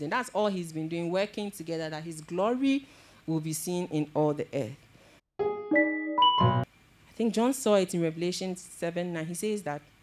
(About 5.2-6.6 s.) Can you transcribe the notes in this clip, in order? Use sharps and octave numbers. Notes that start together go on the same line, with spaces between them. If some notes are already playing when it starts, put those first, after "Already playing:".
G#4
D#4 D5 B6
B5 F#7
B1 C6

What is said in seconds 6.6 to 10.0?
I think John saw it in Revelation 7 9. He says that,